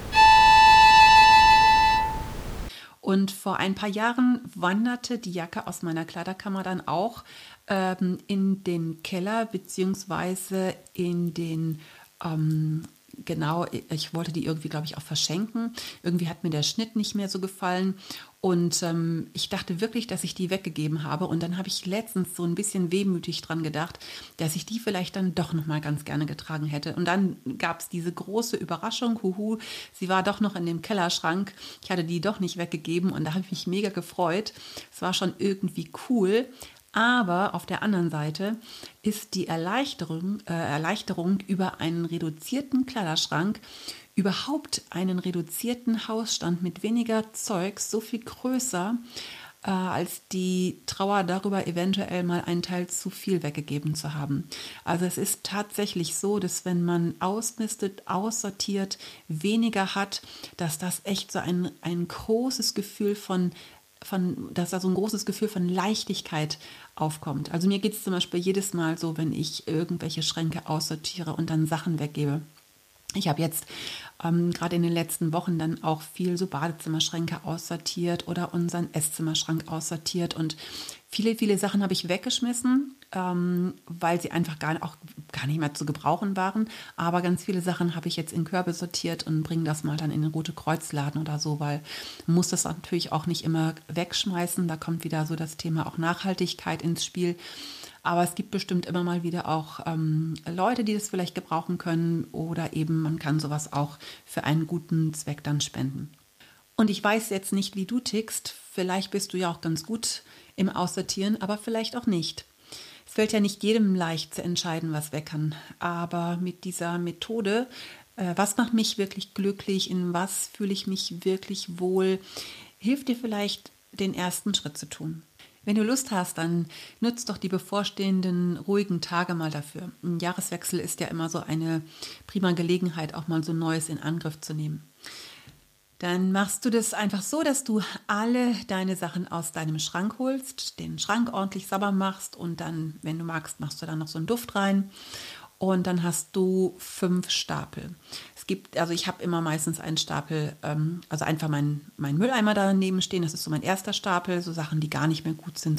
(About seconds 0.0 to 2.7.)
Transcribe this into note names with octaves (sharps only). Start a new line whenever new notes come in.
A5 B5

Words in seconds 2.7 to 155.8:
Und vor ein paar Jahren wanderte die Jacke aus meiner Kleiderkammer dann auch ähm, in den Keller beziehungsweise in den ähm, genau, ich wollte die irgendwie, glaube ich, auch verschenken. Irgendwie hat mir der Schnitt nicht mehr so gefallen. Und ähm, ich dachte wirklich, dass ich die weggegeben habe. Und dann habe ich letztens so ein bisschen wehmütig dran gedacht, dass ich die vielleicht dann doch noch mal ganz gerne getragen hätte. Und dann gab es diese große Überraschung, huhu, sie war doch noch in dem Kellerschrank. Ich hatte die doch nicht weggegeben und da habe ich mich mega gefreut. Es war schon irgendwie cool. Aber auf der anderen Seite ist die Erleichterung, äh, Erleichterung über einen reduzierten Kleiderschrank, überhaupt einen reduzierten Hausstand mit weniger Zeugs so viel größer äh, als die Trauer darüber, eventuell mal einen Teil zu viel weggegeben zu haben. Also es ist tatsächlich so, dass wenn man ausmistet, aussortiert, weniger hat, dass das echt so ein, ein großes Gefühl von von, dass da so ein großes Gefühl von Leichtigkeit aufkommt. Also mir geht es zum Beispiel jedes Mal so, wenn ich irgendwelche Schränke aussortiere und dann Sachen weggebe. Ich habe jetzt ähm, gerade in den letzten Wochen dann auch viel so Badezimmerschränke aussortiert oder unseren Esszimmerschrank aussortiert und viele, viele Sachen habe ich weggeschmissen, ähm, weil sie einfach gar, auch gar nicht mehr zu gebrauchen waren. Aber ganz viele Sachen habe ich jetzt in Körbe sortiert und bringe das mal dann in den Rote Kreuzladen oder so, weil man muss das natürlich auch nicht immer wegschmeißen. Da kommt wieder so das Thema auch Nachhaltigkeit ins Spiel. Aber es gibt bestimmt immer mal wieder auch ähm, Leute, die das vielleicht gebrauchen können oder eben man kann sowas auch für einen guten Zweck dann spenden. Und ich weiß jetzt nicht, wie du tickst. Vielleicht bist du ja auch ganz gut im Aussortieren, aber vielleicht auch nicht. Es fällt ja nicht jedem leicht zu entscheiden, was weg kann. Aber mit dieser Methode, äh, was macht mich wirklich glücklich, in was fühle ich mich wirklich wohl, hilft dir vielleicht, den ersten Schritt zu tun. Wenn du Lust hast, dann nutzt doch die bevorstehenden ruhigen Tage mal dafür. Ein Jahreswechsel ist ja immer so eine prima Gelegenheit, auch mal so Neues in Angriff zu nehmen. Dann machst du das einfach so, dass du alle deine Sachen aus deinem Schrank holst, den Schrank ordentlich sauber machst und dann, wenn du magst, machst du da noch so einen Duft rein. Und dann hast du fünf Stapel gibt, also ich habe immer meistens einen Stapel, ähm, also einfach meinen mein Mülleimer daneben stehen. Das ist so mein erster Stapel, so Sachen, die gar nicht mehr gut sind,